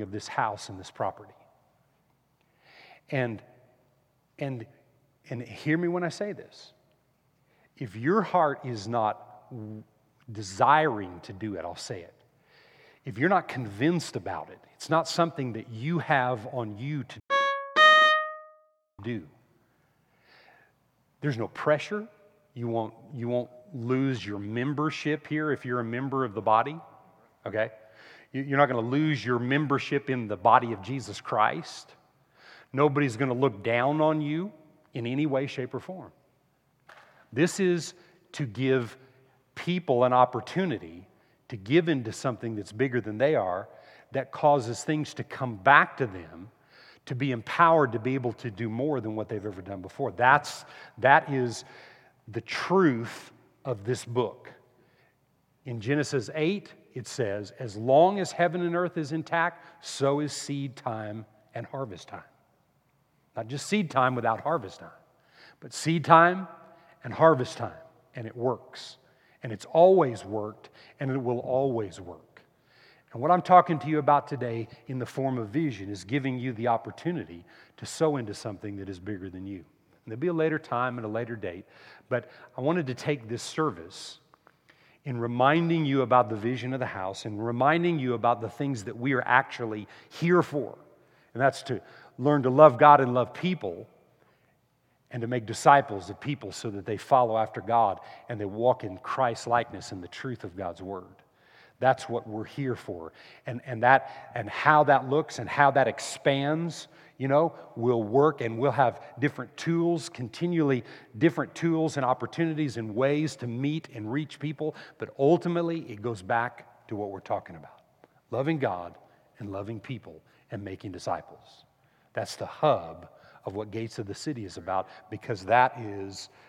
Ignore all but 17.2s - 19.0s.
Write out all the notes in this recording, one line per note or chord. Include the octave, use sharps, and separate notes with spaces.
C#5
D#5